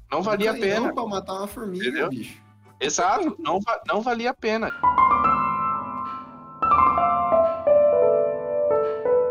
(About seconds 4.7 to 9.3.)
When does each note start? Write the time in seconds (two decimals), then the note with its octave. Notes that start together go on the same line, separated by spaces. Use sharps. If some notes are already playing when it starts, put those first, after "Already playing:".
Already playing: F6
4.83 B5
4.98 C6
5.11 D6
5.24 E6
6.62 E6
6.71 D6
6.78 C6
6.87 D6
6.98 F5
7.32 E5
7.67 D5
7.93 B4
8.02 A4
8.71 A4
9.05 B4